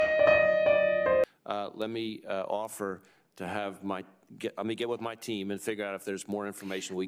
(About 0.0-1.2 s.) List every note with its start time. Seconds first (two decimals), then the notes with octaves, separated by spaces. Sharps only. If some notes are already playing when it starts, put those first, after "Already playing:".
Already playing: D#5
0.19 D5
0.27 D#5
0.66 D5
1.06 C5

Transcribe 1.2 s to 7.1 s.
Uh, let me uh, offer to have my get, let me get with my team and figure out if there's more information we